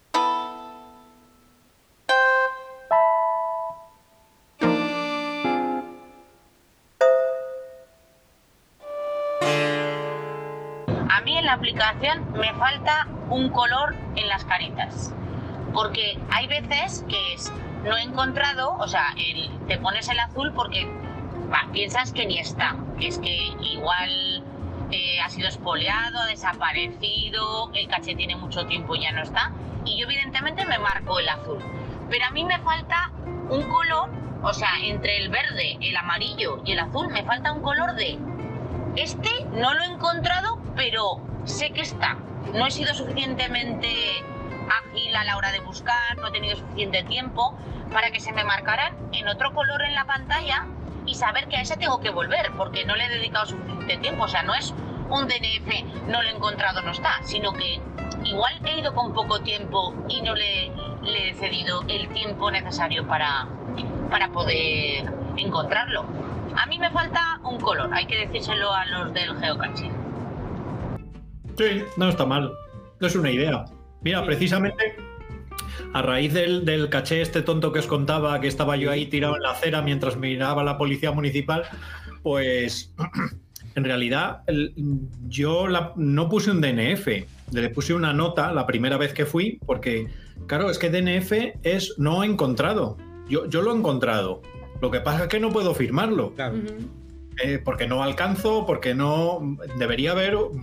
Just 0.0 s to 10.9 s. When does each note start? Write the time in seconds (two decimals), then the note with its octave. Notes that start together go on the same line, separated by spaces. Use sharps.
0.14 B3 E4 A4
2.09 C5 G5
2.91 E5 A5 B5
4.61 F3 A#3 D4 D#4 D6
5.44 C4 F4 G#4
7.01 C5 E5 A#5 D#6
8.86 D5
9.41 D3 G#3 F4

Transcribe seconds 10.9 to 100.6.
Mí en la aplicación me falta un color en las caritas. Porque hay veces que es, no he encontrado, o sea, el- te pones el azul porque piensas que ni está. Es que igual eh, ha sido espoleado, ha desaparecido, el caché tiene mucho tiempo y ya no está. Y yo evidentemente me marco el azul. Pero a mí me falta un color, o sea, entre el verde, el amarillo y el azul, me falta un color de este no lo he encontrado, pero sé que está. No he sido suficientemente ágil a la hora de buscar, no he tenido suficiente tiempo para que se me marcaran en otro color en la pantalla y saber que a ese tengo que volver, porque no le he dedicado suficiente tiempo. O sea, no es un DNF, no lo he encontrado, no está, sino que igual he ido con poco tiempo y no le, he cedido el tiempo necesario para, para poder encontrarlo. A mí me falta un color, hay que decírselo a los del geocaching. Sí, no está mal. Es una idea. Mira, precisamente a raíz del, del caché este tonto que os contaba, que estaba yo ahí tirado en la acera mientras miraba la policía municipal, pues en realidad el- yo la- no puse un DNF, le puse una nota la primera vez que fui, porque claro, es que DNF es no encontrado. Yo, yo lo he encontrado. Lo que pasa es que no puedo firmarlo. Eh, porque no alcanzo, porque no debería haber,